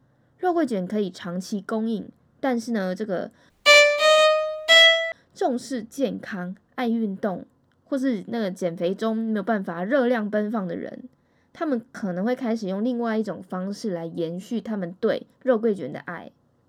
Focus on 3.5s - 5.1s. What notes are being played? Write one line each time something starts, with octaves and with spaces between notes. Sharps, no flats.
D5
D#5
E5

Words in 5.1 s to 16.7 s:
重视健康、爱运动或是那个减肥中没有办法热量奔放的人，他们可能会开始用另外一种方式来延续他们对肉桂卷的爱。